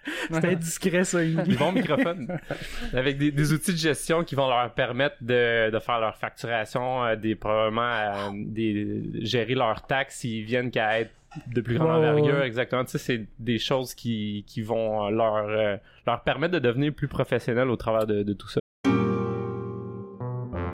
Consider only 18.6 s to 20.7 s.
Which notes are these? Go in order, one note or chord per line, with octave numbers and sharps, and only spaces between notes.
F#2 A#2 G3 C4 C#4 G4 A#4 G#5
B2
F2 F3 D5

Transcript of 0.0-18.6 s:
c'était discret ça il du bon microphone. Avec des, des outils de gestion qui vont leur permettre de, de faire leur facturation euh, des probablement euh, des gérer leurs taxes s'ils viennent qu'à être de plus grande envergure exactement. Tu sais c'est des choses qui qui vont leur euh, leur permettre de devenir plus professionnels au travers de, de tout ça.